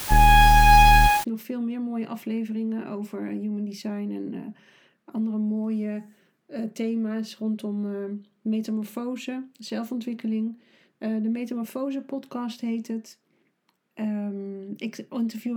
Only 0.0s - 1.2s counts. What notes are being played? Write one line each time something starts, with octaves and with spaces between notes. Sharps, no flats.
D#1 G#5